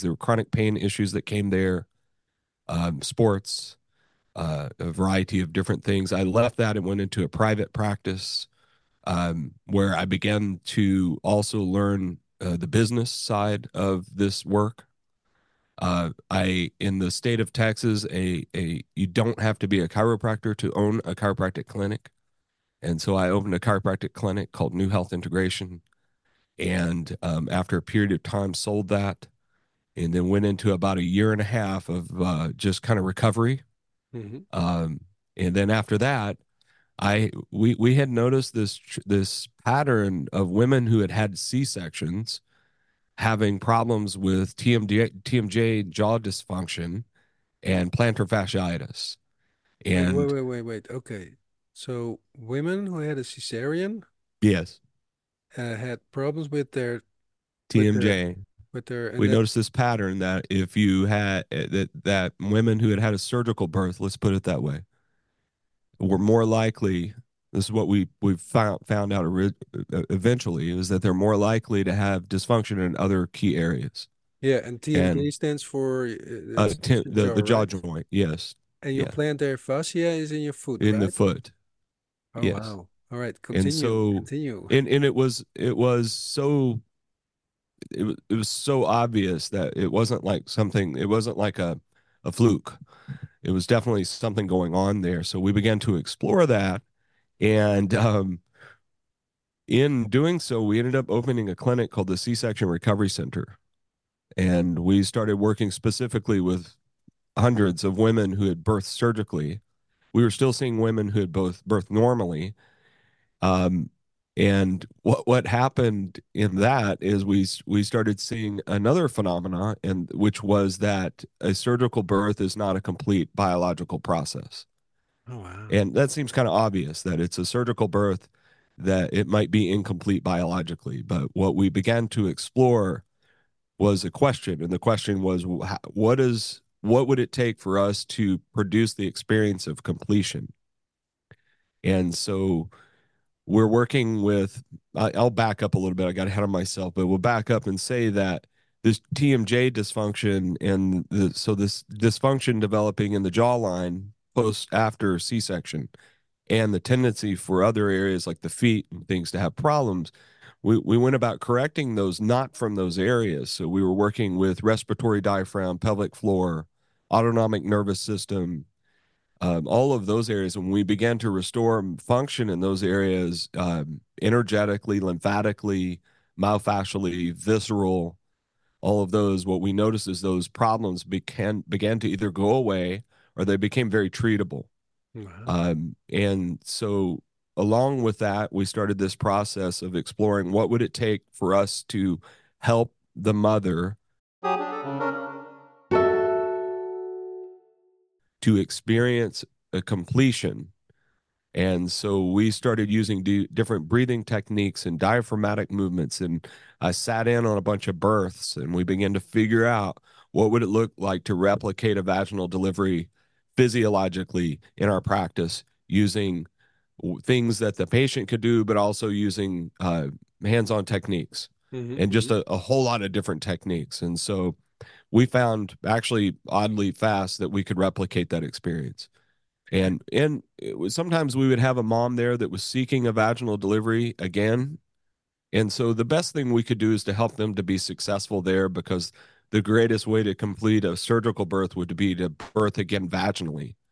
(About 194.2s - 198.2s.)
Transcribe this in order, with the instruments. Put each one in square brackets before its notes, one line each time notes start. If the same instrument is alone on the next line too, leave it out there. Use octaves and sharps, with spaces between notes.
[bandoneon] F#3 G4 G#4 D#6
D4
A4
C#3
C#4 D4 A#4
[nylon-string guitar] F#4 A4 E5